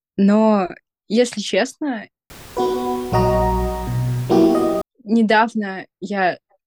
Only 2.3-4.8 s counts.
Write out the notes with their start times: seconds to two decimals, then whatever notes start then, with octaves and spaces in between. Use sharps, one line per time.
2.57 B3 F#4 B4
3.12 A#1 F#3 F#4 D#5 A#5
3.87 B2
4.30 F#3 A#3 B3 E4 F#4 G4
4.55 D#5